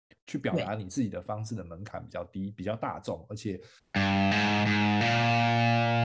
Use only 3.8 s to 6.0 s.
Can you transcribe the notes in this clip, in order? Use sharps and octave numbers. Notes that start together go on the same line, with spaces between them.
G2
G#2
G#2
A#2